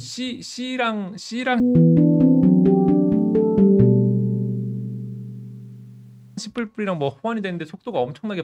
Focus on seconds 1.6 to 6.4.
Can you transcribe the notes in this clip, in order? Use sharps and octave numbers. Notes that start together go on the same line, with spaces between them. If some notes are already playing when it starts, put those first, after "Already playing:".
Already playing: B3
E3
D4
C4
F#3
G4
D4
A3
A4
G3
B2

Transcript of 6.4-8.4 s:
C++이랑 뭐 호환이 되는데 속도가 엄청나게